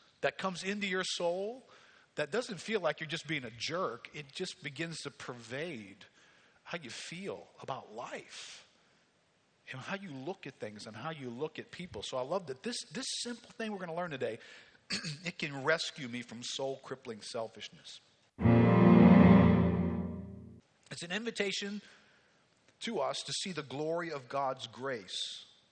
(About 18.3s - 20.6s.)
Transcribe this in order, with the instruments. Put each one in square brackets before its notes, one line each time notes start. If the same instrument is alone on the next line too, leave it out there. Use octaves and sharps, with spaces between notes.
[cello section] F2 A#2 G3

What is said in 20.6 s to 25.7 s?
It's an invitation to us to see the glory of God's grace